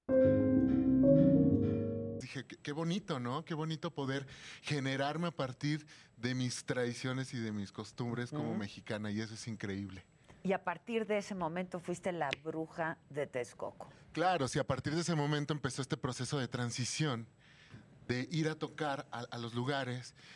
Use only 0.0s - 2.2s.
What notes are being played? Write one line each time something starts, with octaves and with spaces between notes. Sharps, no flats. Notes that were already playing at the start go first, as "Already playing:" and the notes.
C4 C5
G#2
C4
C2
C2
C3
D#3 C#5
F#2
A#3
G#2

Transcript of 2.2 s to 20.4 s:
Dije, qué, bonito, ¿no? Qué bonito poder generarme a partir de mis tradiciones y de mis costumbres como mexicana y eso es increíble. Y a partir de ese momento fuiste la bruja de Texcoco. Claro, sí, a partir de ese momento empezó este proceso de transición, de ir a tocar a, a los lugares